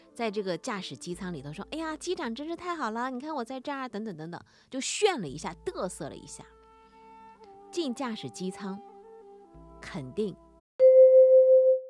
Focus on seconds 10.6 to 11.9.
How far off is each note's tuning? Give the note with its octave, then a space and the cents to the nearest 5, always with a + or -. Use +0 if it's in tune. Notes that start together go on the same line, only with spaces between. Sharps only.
C5 -15